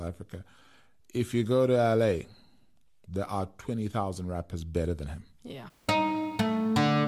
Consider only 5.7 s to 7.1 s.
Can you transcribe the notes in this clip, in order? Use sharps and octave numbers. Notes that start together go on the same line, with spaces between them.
D#4
A3
D3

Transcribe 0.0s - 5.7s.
Africa. If you go to LA, there are 20,000 rappers better than him Yeah.